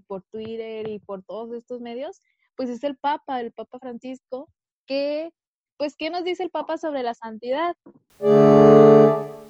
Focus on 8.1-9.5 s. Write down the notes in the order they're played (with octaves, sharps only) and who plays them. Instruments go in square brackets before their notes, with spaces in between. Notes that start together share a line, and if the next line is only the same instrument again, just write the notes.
[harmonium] D3 A3 G#4 D5